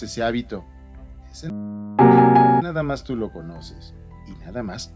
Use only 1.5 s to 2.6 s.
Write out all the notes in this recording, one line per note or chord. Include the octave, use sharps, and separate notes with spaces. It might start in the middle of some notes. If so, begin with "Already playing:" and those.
Already playing: G#2
C3 F#3 A#3 G#5
G#5
G#5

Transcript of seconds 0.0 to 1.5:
ese hábito? Ese